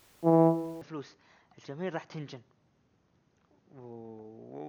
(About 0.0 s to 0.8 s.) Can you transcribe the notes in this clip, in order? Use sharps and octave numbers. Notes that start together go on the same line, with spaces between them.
E3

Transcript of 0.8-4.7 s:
فلوس. الجماهير راح تنجن. و-